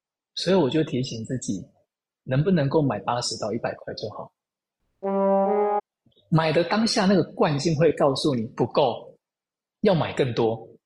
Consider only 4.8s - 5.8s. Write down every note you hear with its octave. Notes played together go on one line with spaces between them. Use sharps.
G3
G#3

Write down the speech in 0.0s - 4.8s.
所以我就提醒自己，能不能够买八十到一百块就好。